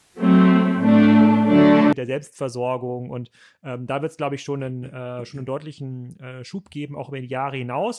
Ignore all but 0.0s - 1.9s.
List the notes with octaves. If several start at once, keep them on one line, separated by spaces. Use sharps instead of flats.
F#3 A3 C4
A2 A3 D4
D3 F#3 A3 D4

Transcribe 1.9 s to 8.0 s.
der Selbstversorgung und ähm, da wird es glaube ich schon einen äh, schon einen deutlichen äh, Schub geben auch über die Jahre hinaus.